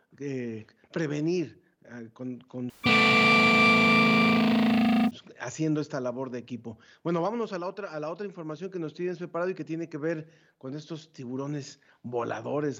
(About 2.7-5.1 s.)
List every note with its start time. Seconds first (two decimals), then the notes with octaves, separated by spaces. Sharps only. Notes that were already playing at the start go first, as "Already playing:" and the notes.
2.86 A3 B3 D6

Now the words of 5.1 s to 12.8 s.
haciendo esta labor de equipo. Bueno, vámonos a la otra, a la otra información que nos tienes preparado y que tiene que ver con estos tiburones voladores.